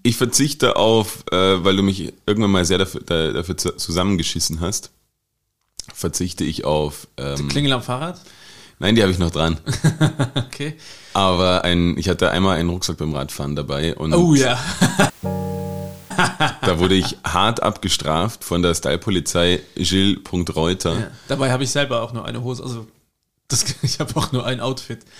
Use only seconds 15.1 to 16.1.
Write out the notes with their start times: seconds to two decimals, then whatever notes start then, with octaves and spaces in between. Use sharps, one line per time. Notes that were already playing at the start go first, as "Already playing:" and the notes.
15.23 F#2 D3 F#3 A#4 D5 G#5